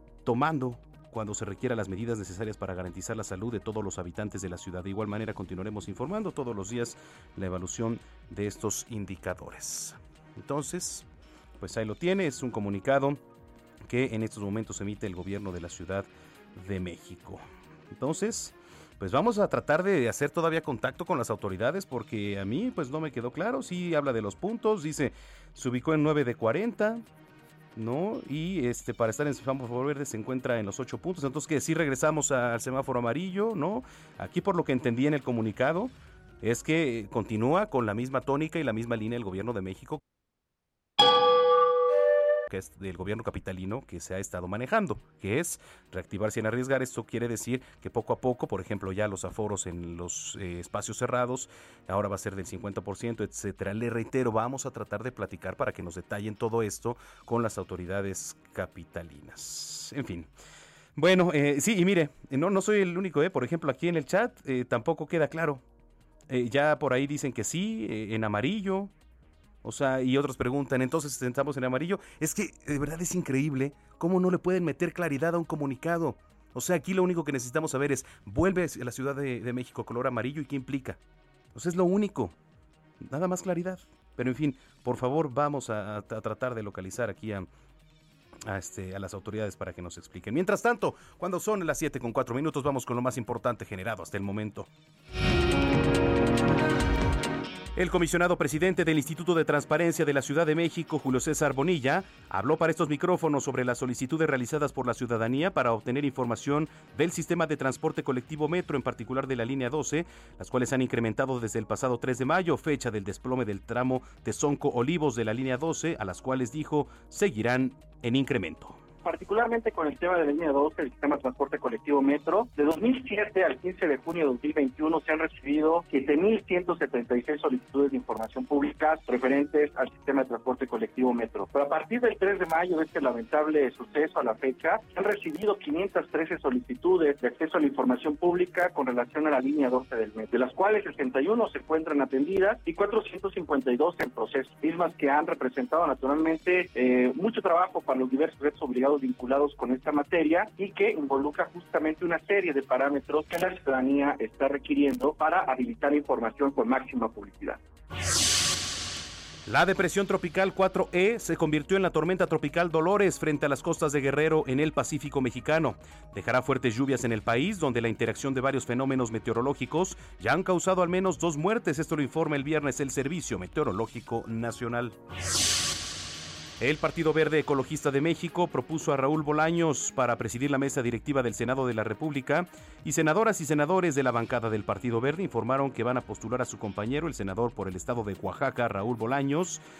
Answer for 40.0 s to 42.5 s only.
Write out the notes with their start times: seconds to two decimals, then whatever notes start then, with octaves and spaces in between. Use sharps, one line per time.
40.99 B4 G#5 D6
41.89 D5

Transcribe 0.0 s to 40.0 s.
tomando cuando se requiera las medidas necesarias para garantizar la salud de todos los habitantes de la ciudad. De igual manera continuaremos informando todos los días la evaluación de estos indicadores. Entonces, pues ahí lo tiene, es un comunicado que en estos momentos emite el gobierno de la Ciudad de México. Entonces, pues vamos a tratar de hacer todavía contacto con las autoridades porque a mí pues no me quedó claro. Sí habla de los puntos, dice se ubicó en 9 de 40, ¿no? Y este para estar en semáforo verde se encuentra en los 8 puntos. Entonces que sí regresamos al semáforo amarillo, ¿no? Aquí por lo que entendí en el comunicado, es que continúa con la misma tónica y la misma línea el gobierno de México,